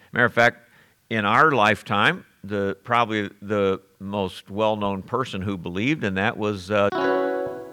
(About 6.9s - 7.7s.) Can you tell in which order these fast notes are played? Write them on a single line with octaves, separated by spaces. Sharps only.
F#4 E4 C#4 C#5 B4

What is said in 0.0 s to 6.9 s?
Matter of fact, in our lifetime, the probably the most well-known person who believed in that was uh,